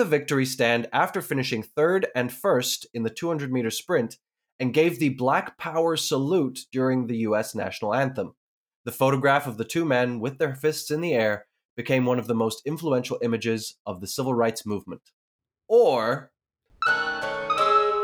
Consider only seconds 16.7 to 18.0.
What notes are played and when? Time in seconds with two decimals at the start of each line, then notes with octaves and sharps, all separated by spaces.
16.82 E6
16.86 D#3 A3 C#4 F#6
17.22 D#3 A3 C#4
17.50 D#6
17.57 G#3 C#4 G#4 E6